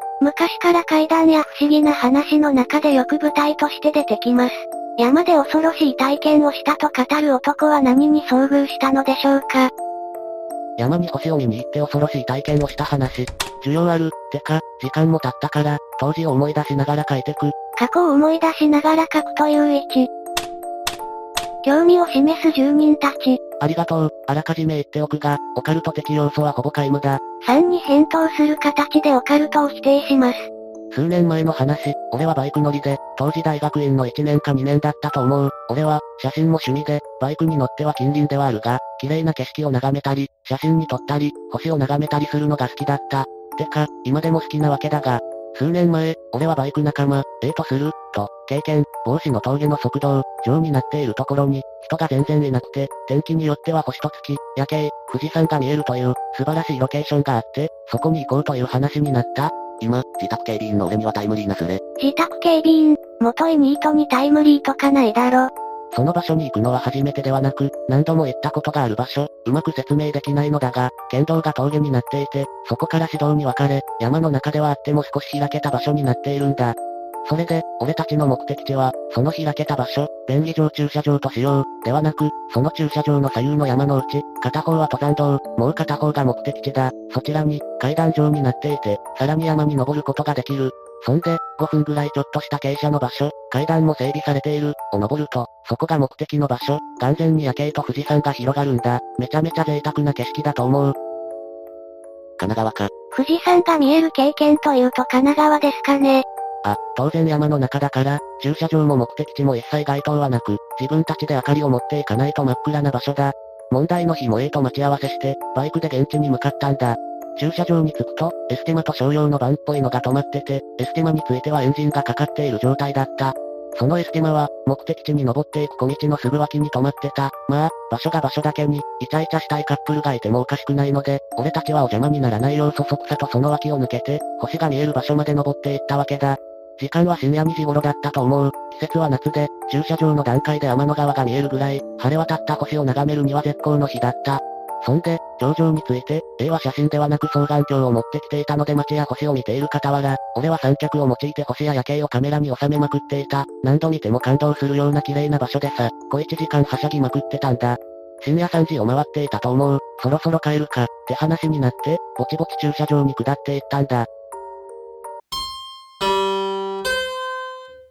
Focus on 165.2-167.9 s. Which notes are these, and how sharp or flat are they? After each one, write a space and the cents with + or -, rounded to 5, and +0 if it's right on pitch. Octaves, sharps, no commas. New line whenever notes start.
C6 +20
G3 -15
C5 -25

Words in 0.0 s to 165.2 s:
昔から怪談や不思議な話の中でよく舞台として出てきます。山で恐ろしい体験をしたと語る男は何に遭遇したのでしょうか山に星を見に行って恐ろしい体験をした話。需要ある、てか、時間も経ったから、当時を思い出しながら書いてく。過去を思い出しながら書くという位置。興味を示す住人たち。ありがとう、あらかじめ言っておくが、オカルト的要素はほぼ皆無だ。3に返答する形でオカルトを否定します。数年前の話、俺はバイク乗りで、当時大学院の1年か2年だったと思う。俺は、写真も趣味で、バイクに乗っては近隣ではあるが、綺麗な景色を眺めたり、写真に撮ったり、星を眺めたりするのが好きだった。てか、今でも好きなわけだが、数年前、俺はバイク仲間、A とする、と、経験、帽子の峠の速度、上になっているところに、人が全然いなくて、天気によっては星と月、夜景、富士山が見えるという、素晴らしいロケーションがあって、そこに行こうという話になった。今、自宅警備員の俺にはタイムリーなスレ。自宅警備員、元いニートにタイムリーとかないだろ。その場所に行くのは初めてではなく、何度も行ったことがある場所、うまく説明できないのだが、県道が峠になっていて、そこから市道に分かれ、山の中ではあっても少し開けた場所になっているんだ。それで、俺たちの目的地は、その開けた場所、便宜上駐車場としよう、ではなく、その駐車場の左右の山のうち、片方は登山道、もう片方が目的地だ。そちらに、階段状になっていて、さらに山に登ることができる。そんで、5分ぐらいちょっとした傾斜の場所、階段も整備されている、を登ると、そこが目的の場所、完全に夜景と富士山が広がるんだ。めちゃめちゃ贅沢な景色だと思う。神奈川か。富士山が見える経験というと神奈川ですかね。あ、当然山の中だから、駐車場も目的地も一切該当はなく、自分たちで明かりを持っていかないと真っ暗な場所だ。問題の日も A と待ち合わせして、バイクで現地に向かったんだ。駐車場に着くと、エステマと商用のバンっぽいのが止まってて、エステマについてはエンジンがかかっている状態だった。そのエステマは、目的地に登っていく小道のすぐ脇に止まってた。まあ、場所が場所だけに、イチャイチャしたいカップルがいてもおかしくないので、俺たちはお邪魔にならないようそそくさとその脇を抜けて、星が見える場所まで登っていったわけだ。時間は深夜2時頃だったと思う。季節は夏で、駐車場の段階で天の川が見えるぐらい、晴れ渡った星を眺めるには絶好の日だった。そんで、頂上について、A は写真ではなく双眼鏡を持ってきていたので街や星を見ている傍ら、俺は三脚を用いて星や夜景をカメラに収めまくっていた。何度見ても感動するような綺麗な場所でさ、小一時間はしゃぎまくってたんだ。深夜3時を回っていたと思う。そろそろ帰るか、って話になって、ぼちぼち駐車場に下っていったんだ。